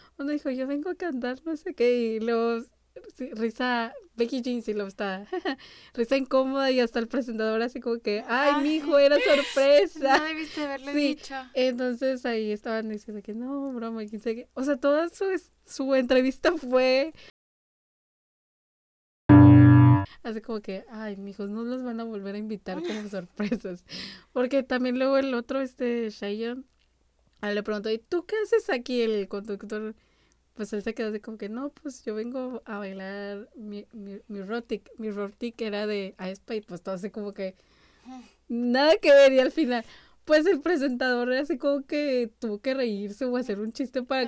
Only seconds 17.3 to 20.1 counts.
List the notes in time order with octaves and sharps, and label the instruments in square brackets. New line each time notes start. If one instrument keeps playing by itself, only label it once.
[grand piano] G2 [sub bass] B2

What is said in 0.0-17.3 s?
uno dijo yo vengo a cantar no sé qué y sí, risa Becky Jean sí lo está risa incómoda y hasta el presentador así como que ay Ay. mi hijo era sorpresa No debiste haberle Sí, dicho. entonces ahí estaban diciendo que no, broma, quién sabe qué. O sea, toda su, su entrevista fue